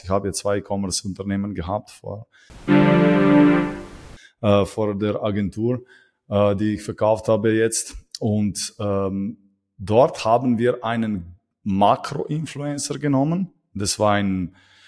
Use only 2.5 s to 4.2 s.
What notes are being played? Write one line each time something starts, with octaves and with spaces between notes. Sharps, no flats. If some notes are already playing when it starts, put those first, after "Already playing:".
D3 F3 G3 D4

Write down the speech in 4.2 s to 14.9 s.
äh, vor der Agentur, äh, die ich verkauft habe jetzt. Und ähm, dort haben wir einen Makro-Influencer genommen. Das war ein,